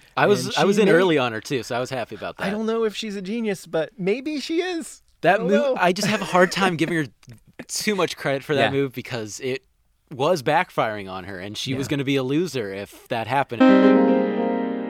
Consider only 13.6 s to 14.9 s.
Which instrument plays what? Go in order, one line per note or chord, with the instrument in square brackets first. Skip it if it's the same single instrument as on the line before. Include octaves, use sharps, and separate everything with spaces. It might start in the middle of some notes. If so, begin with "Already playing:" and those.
Already playing: [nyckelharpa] C4 [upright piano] D#4
[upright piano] G3
G#3
A#3
C4
A#3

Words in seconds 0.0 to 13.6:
I was I was in may- early on her too, so I was happy about that. I don't know if she's a genius, but maybe she is. That I move, don't know. I just have a hard time giving her too much credit for that Yeah. move because it was backfiring on her, and she was going to be a loser if that happened